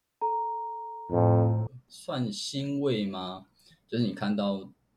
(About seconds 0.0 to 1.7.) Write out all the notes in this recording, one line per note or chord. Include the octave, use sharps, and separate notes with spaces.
A4 A#5
F2 A2